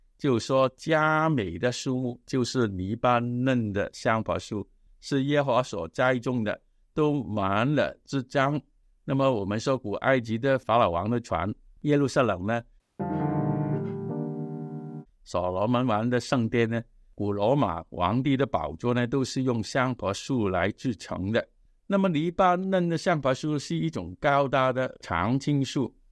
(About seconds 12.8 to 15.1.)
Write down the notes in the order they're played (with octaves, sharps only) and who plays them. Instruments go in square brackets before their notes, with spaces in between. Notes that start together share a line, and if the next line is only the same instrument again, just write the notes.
[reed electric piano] F2 D3 G3 [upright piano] F3
[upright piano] D#3
D3
D#3
[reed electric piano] C2 A#2 G3
[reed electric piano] A2 F3 A3 [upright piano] G3
[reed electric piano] D#3 A#3 D4